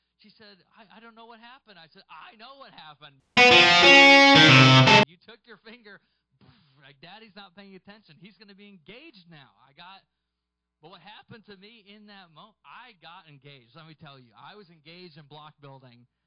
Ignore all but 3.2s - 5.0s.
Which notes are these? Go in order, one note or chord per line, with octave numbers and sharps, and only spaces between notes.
B3
F3
C#4
D#3
C3
G#3 A4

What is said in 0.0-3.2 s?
She said, I, I don't know what happened. I said, I know what happened.